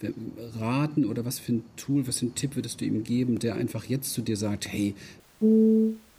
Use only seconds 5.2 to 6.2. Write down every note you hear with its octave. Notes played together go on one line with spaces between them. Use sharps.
A3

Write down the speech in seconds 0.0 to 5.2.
raten oder was für ein Tool, was für ein Tipp würdest du ihm geben, der einfach jetzt zu dir sagt, hey,